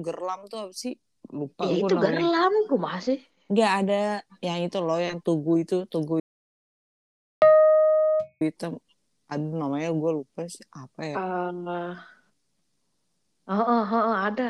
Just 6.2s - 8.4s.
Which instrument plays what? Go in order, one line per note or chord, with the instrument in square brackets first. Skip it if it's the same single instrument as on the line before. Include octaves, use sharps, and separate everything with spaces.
[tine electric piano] D#5